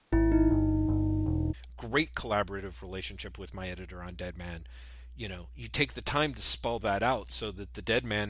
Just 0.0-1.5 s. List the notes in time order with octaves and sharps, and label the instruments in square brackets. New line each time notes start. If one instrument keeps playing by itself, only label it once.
[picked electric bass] G#1 [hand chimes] E4
[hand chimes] D#4
[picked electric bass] G1
G1
E1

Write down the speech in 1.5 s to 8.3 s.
great collaborative relationship with my editor on dead man you know you take the time to spell that out so that the dead man